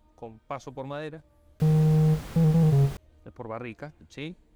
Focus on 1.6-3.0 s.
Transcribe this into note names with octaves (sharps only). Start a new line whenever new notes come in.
D#3
E3
D#3
E3
D#3
C#3